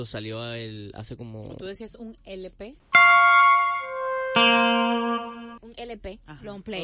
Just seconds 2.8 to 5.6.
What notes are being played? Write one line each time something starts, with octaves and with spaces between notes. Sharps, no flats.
F5 C#6
C5
A#3